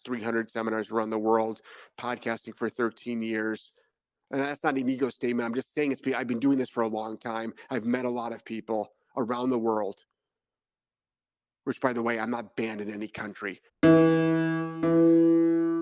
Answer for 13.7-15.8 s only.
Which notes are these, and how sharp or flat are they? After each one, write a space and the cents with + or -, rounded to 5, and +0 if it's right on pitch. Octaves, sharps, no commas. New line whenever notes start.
E3 -25
E3 +10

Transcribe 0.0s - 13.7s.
300 seminars around the world, podcasting for 13 years. And that's not an ego statement. I'm just saying it's, I've been doing this for a long time. I've met a lot of people around the world, which, by the way, I'm not banned in any country.